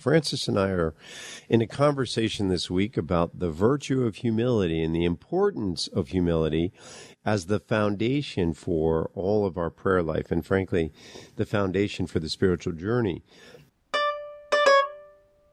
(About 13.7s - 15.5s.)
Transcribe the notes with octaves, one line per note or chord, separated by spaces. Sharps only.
D5
D5
C#5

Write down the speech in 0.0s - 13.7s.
Francis and I are in a conversation this week about the virtue of humility and the importance of humility as the foundation for all of our prayer life and, frankly, the foundation for the spiritual journey.